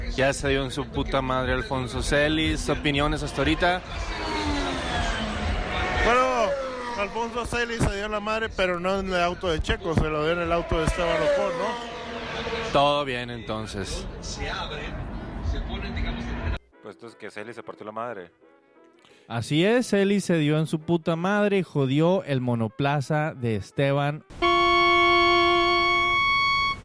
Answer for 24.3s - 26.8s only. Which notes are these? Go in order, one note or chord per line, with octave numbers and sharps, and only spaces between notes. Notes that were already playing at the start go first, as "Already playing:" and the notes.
F4 C#6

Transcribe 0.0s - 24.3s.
Ya se dio en su puta madre Alfonso Celis. ¿Opiniones hasta ahorita? Bueno, Alfonso Celis se dio la madre, pero no en el auto de Checo, se lo dio en el auto de Esteban Ocon, ¿no? Todo bien entonces. Pues entonces que Celi se partió la madre. Así es, Eli se dio en su puta madre y jodió el monoplaza de Esteban